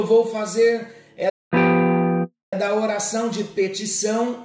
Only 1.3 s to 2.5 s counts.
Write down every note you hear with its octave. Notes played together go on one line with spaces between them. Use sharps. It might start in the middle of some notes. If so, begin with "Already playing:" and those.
F3 B3 D#4 G4 G5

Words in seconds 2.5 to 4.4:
da oração de petição